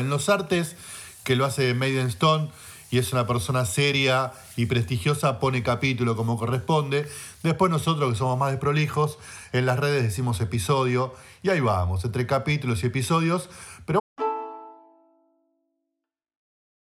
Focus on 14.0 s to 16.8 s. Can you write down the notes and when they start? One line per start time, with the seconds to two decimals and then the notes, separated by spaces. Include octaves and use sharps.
14.18 C#4 E4 A4 A5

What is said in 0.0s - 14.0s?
En los artes, que lo hace Maiden Stone y es una persona seria y prestigiosa, pone capítulo como corresponde. Después nosotros, que somos más desprolijos, en las redes decimos episodio y ahí vamos, entre capítulos y episodios. Pero